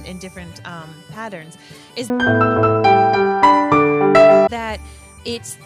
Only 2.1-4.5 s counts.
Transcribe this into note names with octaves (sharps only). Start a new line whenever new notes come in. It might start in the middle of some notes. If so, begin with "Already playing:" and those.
Already playing: B3
G6
A2
E6
A2
E6
G3 G5
G3 G5
D4 B5
D3 D6
G3
E5
G3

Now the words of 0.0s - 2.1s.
in different um, patterns, is